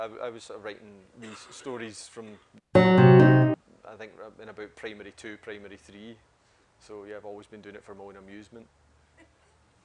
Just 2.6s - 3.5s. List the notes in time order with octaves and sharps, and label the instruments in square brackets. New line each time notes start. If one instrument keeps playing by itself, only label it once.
[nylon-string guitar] F#3
C3
D#4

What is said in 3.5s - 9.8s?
I think, in about primary two, primary three. So yeah, I've always been doing it for my own amusement.